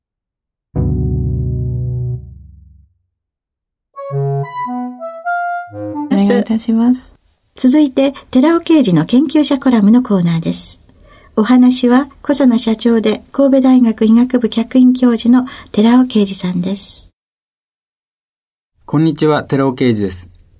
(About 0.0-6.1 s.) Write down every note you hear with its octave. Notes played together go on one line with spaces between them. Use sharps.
C#2 F#2 B2 D3
C#5
C#3
B5
B3
E5
F5
G#2
D4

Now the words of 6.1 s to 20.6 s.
よろしくお願いいたします。続いて、寺尾刑事の研究者コラムのコーナーです。お話は、小佐奈社長で神戸大学医学部客員教授の寺尾啓二さんです。こんにちは、寺尾啓二です。